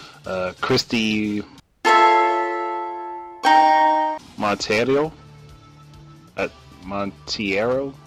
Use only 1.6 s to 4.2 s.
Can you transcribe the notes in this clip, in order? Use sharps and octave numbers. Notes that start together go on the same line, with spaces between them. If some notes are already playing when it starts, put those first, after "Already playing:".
F4 A4 C#5 E5
D#4 G5 C#6